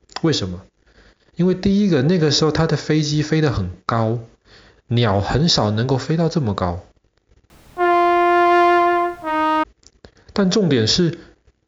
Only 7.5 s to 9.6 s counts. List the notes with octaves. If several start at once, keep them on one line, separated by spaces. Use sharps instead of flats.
F4
D#4